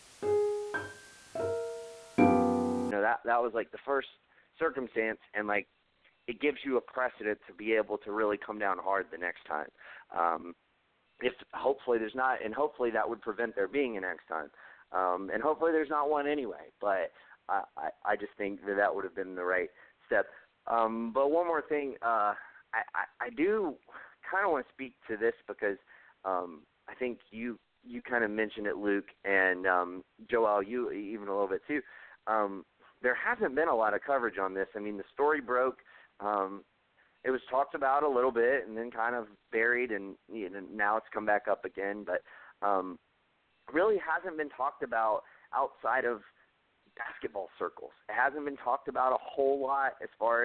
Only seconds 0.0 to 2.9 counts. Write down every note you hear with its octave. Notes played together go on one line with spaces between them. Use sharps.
G#4
G6
A#4 E5
F#2 F3 B3 G4 F5 D7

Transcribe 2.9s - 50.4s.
know that that was like the first circumstance and like it gives you a precedent to be able to really come down hard the next time. Um, if hopefully there's not, and hopefully that would prevent there being a next time. Um, and hopefully there's not one anyway. But I, I, I just think that that would have been the right step. Um, but one more thing, uh, I, I, I do kind of want to speak to this because um, I think you you kind of mentioned it, Luke, and um, Joel, you even a little bit too. Um, there hasn't been a lot of coverage on this. I mean, the story broke um, it was talked about a little bit and then kind of buried, and you know, now it's come back up again. But um, really hasn't been talked about outside of basketball circles. It hasn't been talked about a whole lot as far